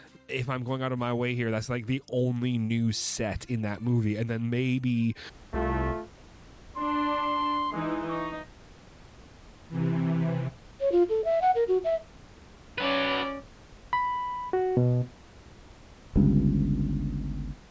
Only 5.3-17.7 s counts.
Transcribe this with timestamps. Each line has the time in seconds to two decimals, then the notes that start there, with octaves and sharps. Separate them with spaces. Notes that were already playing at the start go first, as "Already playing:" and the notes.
5.54 C2 A3 F4
6.77 D4 C6
7.72 E3 G#3 D#4
8.09 D#4 C#6
9.69 C3 E3
10.80 C#5
10.92 F4
11.09 A4
11.25 E5
11.42 F#5
11.55 A#4
11.68 F#4
11.84 E5
12.78 F#3 C#4 B4 D5
13.93 B5
14.53 F#4
14.77 B2
16.16 G1 C#2 G2